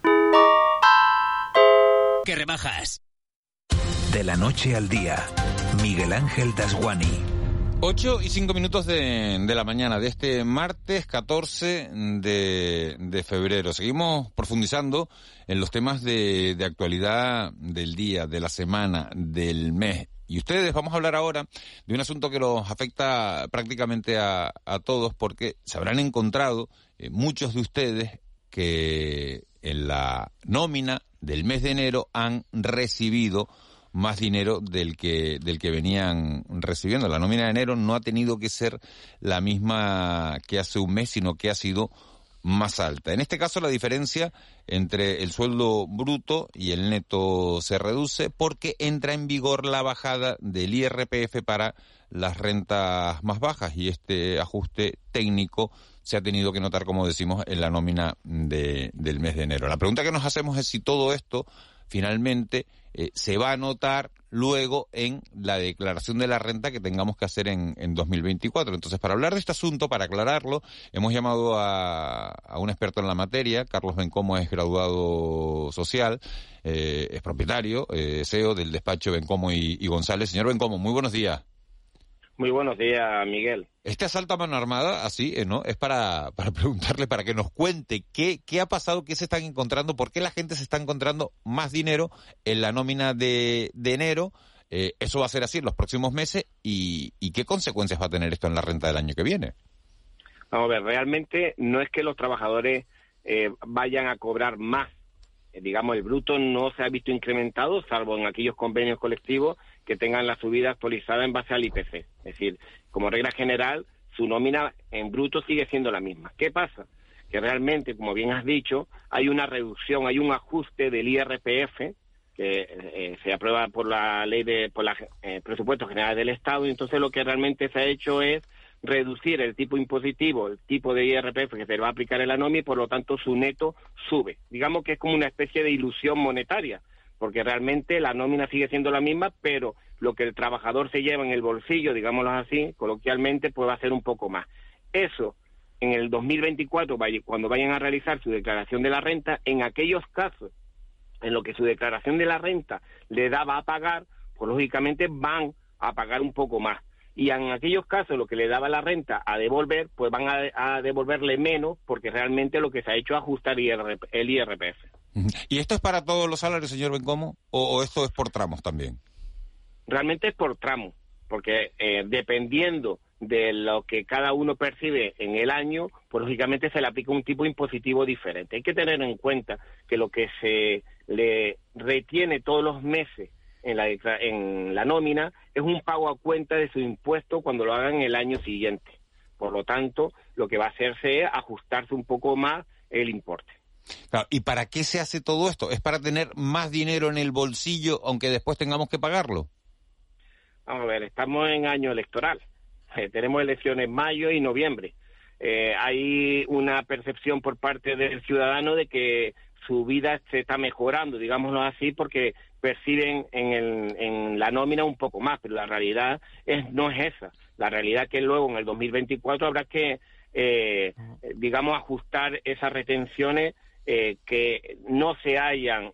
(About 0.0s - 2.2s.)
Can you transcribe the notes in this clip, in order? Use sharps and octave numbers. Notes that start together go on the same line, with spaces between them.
E4 G#4
D#5 A#5 C#6 D6
A5 B5 C6 E6 G6
G#4 C5 E5 C6